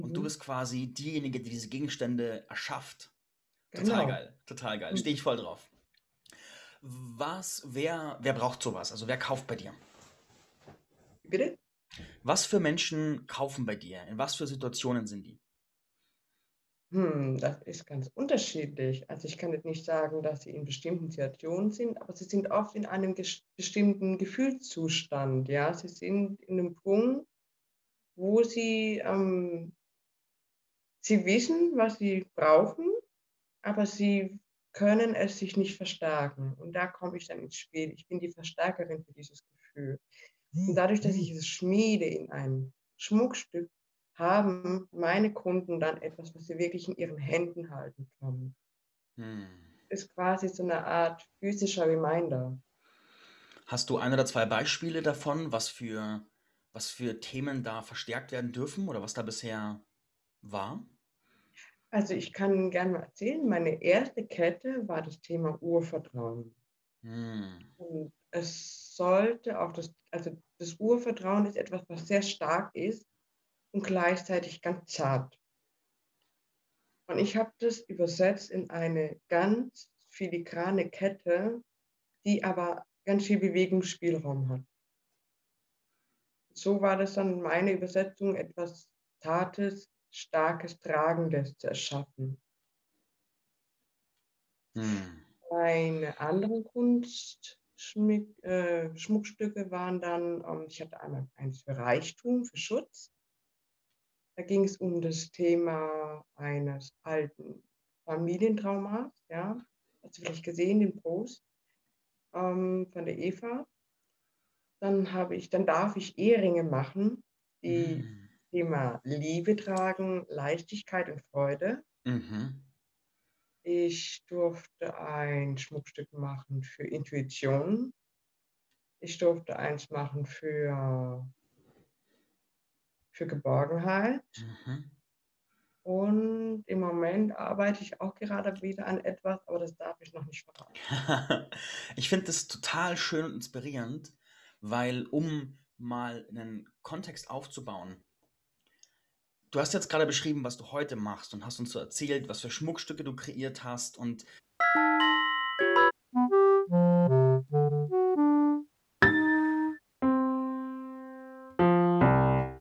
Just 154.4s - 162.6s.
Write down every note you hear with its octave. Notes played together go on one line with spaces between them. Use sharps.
F5 E6 F6 G#6 B6
D#4 A5
C6 A#6 F#7
F4 G4 C#5 G#6
B4 B5 E6 G#6
B3
G4
F3
C3
D3
D3
F#4
D4
D#4 A6
C4
F3
C2